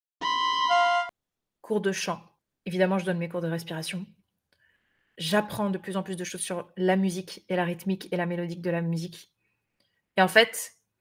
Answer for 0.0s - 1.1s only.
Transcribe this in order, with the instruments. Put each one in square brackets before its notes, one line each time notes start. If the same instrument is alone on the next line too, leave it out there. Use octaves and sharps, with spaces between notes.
[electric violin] B5 C6
[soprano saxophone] F5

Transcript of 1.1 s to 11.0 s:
cours de chant. Évidemment, je donne mes cours de respiration. J'apprends de plus en plus de choses sur la musique et la rythmique et la mélodique de la musique. Et en fait,